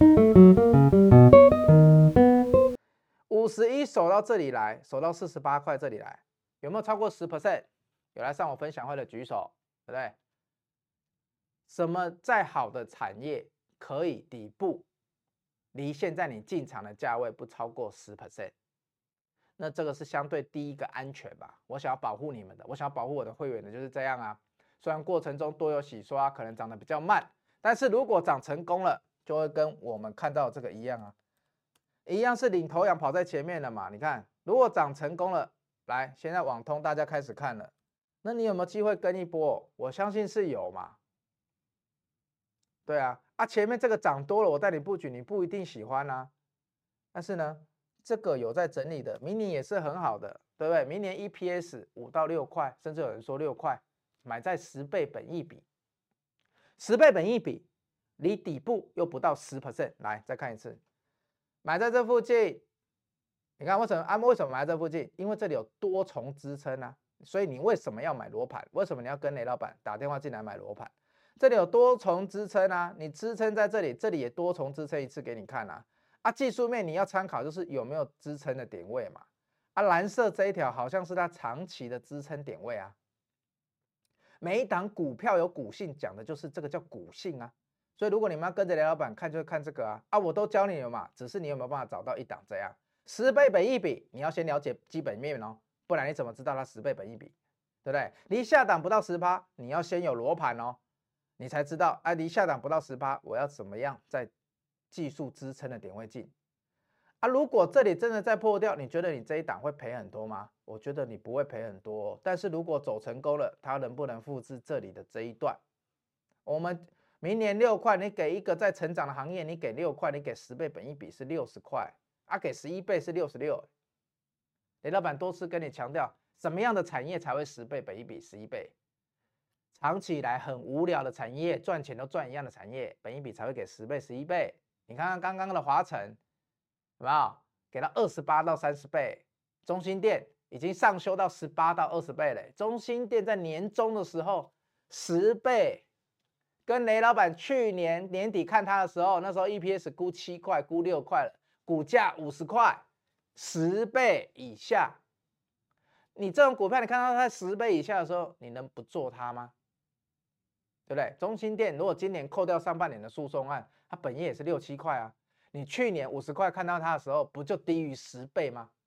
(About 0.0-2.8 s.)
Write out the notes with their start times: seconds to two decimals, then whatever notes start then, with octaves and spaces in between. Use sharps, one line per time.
0.01 D#4
0.17 A3
0.36 F#3
0.57 A#3
0.73 C#3
0.93 G3
1.11 B2
1.33 C#5
1.52 D#5
1.68 D#3
2.16 B3
2.54 C5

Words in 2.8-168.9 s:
五十一守到这里来，守到四十八块这里来，有没有超过十 percent？有来上我分享会的举手，对不对？什么再好的产业可以底部 离现在你进场的价位不超过十 percent？那这个是相对第一个安全吧？我想要保护你们的，我想要保护我的会员的，就是这样啊。虽然过程中多有洗刷，可能涨得比较慢，但是如果涨成功了，就会跟我们看到这个一样啊，一样是领头羊跑在前面的嘛。你看，如果涨成功了，来，现在网通大家开始看了，那你有没有机会跟一波？我相信是有嘛。对啊，啊前面这个涨多了，我带你布局，你不一定喜欢啊。但是呢，这个有在整理的，明年也是很好的，对不对？明年 EPS 五到六块，甚至有人说六块，买在十倍本益比，十倍本益比，离底部又不到十 percent。来，再看一次，买在这附近。你看为什么啊？为什么买在这附近？因为这里有多重支撑啊。所以你为什么要买罗盘？为什么你要跟雷老板打电话进来买罗盘？这里有多重支撑啊，你支撑在这里，这里也多重支撑一次给你看啊。啊，技术面你要参考就是有没有支撑的点位嘛。啊，蓝色这一条好像是它长期的支撑点位啊。每一档股票有股性，讲的就是这个叫股性啊。所以如果你们要跟着雷老板看，就看这个啊。啊，我都教你了嘛，只是你有没有办法找到一档这样十倍本益比？你要先了解基本面哦。不然你怎么知道它十倍本益比，对不对？离下档不到十趴，你要先有罗盘哦，你才知道。哎，离下档不到十八，我要怎么样在技术支撑的点位进？啊，如果这里真的再破掉，你觉得你这一档会赔很多吗？我觉得你不会赔很多。但是如果走成功了，它能不能复制这里的这一段？我们明年六块，你给一个在成长的行业，你给六块，你给十倍本一比是六十块，啊，给十一倍是六十六。雷老板多次跟你强调，什么样的产业才会十倍本一比十一倍？长期以来很无聊的产业，赚钱都赚一样的产业，本一比才会给十倍十一倍。你看看刚刚的华城，有没有给到二十八到三十倍？中兴电已经上修到十八到二十倍了。中兴电在年终的时候十倍，跟雷老板去年年底看它的时候，那时候 EPS 估七块，估六块了，股价五十块。十倍以下，你这种股票，你看到它十倍以下的时候，你能不做它吗？对不对？中心店如果今年扣掉上半年的诉讼案，它本业也是六七块啊。你去年五十块看到它的时候，不就低于十倍吗？